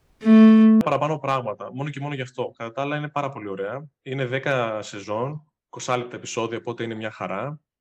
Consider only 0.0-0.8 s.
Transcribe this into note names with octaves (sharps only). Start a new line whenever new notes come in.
A3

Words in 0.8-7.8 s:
παραπάνω πράγματα. Μόνο και μόνο γι' αυτό. Κατά τα άλλα είναι πάρα πολύ ωραία. Είναι 10 σεζόν, 20 λεπτά επεισόδια, οπότε είναι μια χαρά.